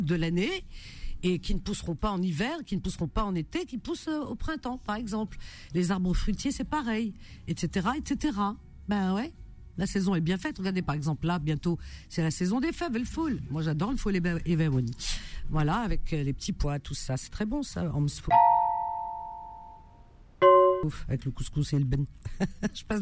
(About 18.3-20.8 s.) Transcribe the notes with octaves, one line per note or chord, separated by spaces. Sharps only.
F5 A5 A#5
F#4 C#5 C6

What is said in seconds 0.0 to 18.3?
de l'année et qui ne pousseront pas en hiver, qui ne pousseront pas en été, qui poussent au printemps, par exemple. Les arbres fruitiers, c'est pareil, etc., etc. Ben ouais, la saison est bien faite. Regardez, par exemple, là, bientôt, c'est la saison des fèves, le foule. Moi, j'adore le foule et Veroni. Voilà, avec euh, les petits pois, tout ça. C'est très bon, ça, en